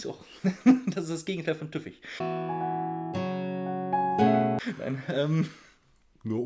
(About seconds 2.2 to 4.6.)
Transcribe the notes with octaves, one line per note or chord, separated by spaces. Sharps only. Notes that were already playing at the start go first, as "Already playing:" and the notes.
Already playing: E3 B3 F#4 E5
G#5
F#5
C#3 F#3 C#4 F#4
F#5
G#5
B2 A3 C#4 G#4 F#5
E5
F#5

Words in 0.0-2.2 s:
auch, das ist das Gegenteil von tüffig.